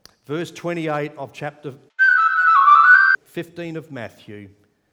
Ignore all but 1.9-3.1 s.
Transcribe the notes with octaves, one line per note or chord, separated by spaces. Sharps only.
G6
F#6
E6
F#6
E6
C#6
D6
E6
F#6
G6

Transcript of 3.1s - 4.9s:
fifteen of Matthew.